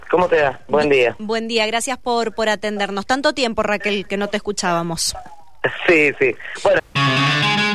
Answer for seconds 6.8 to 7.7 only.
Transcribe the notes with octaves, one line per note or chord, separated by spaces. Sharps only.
C#3
C3
C#3
D3
G#3
G#3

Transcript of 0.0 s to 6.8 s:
¿Cómo te va? Buen día. Buen día, gracias por, por atendernos. Tanto tiempo, Raquel, que no te escuchábamos. Sí, sí. Bueno,